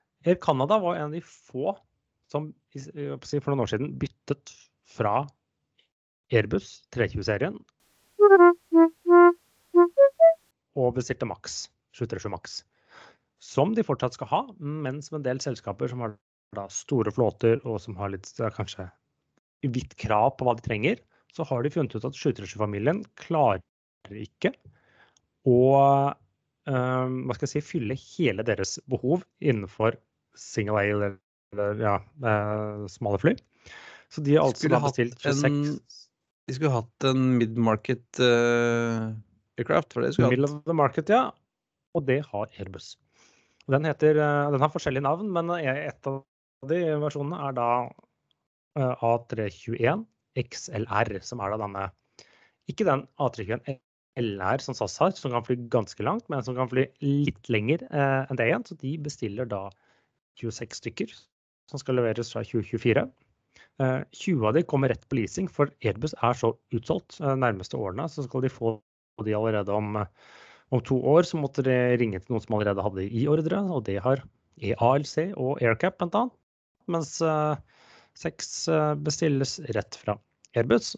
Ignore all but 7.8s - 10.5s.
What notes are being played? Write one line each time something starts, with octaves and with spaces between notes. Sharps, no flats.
G#4
G4
F4
E4
F4
F4
C#5
E5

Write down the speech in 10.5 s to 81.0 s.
og bestilte Max, 737 Max. Som de fortsatt skal ha, men som en del selskaper som har store flåter og som har litt kanskje vidt krav på hva de trenger, så har de funnet ut at 737-familien klarer ikke å um, hva skal jeg si, fylle hele deres behov innenfor single A eller ja, uh, smale fly. Så de har altså bestilt 26 en, De skulle hatt en mid-market uh, aircraft? For det skulle Middle of the market, ja. Og det har Airbus. Den, heter, den har forskjellige navn, men et av de versjonene er da A321 XLR, som er da denne Ikke den A321 LR som SAS har, som kan fly ganske langt, men som kan fly litt lenger eh, enn det igjen. Så de bestiller da 26 stykker som skal leveres fra 2024. Eh, 20 av de kommer rett på leasing, for Airbus er så utsolgt eh, nærmeste årene. Så skal de få de allerede om, om to år. Så måtte de ringe til noen som allerede hadde i ordre, og det har EALC og AirCap bl.a. Mens eh, seks eh, bestilles rett fra Airbus.